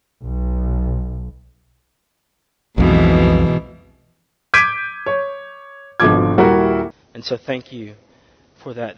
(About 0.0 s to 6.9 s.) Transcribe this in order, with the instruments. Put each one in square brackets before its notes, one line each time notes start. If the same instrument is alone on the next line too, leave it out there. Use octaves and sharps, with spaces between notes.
[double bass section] B1
[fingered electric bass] B1 F2 [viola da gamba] G#2 B2 E3
[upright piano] D6 G6 G#6 B6 D7 D#7
C#5
G#1 B2 D3 F3 D6 G#6
D#1 G3 E4 F#4 A#4 E5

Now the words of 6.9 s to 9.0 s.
And so thank you for that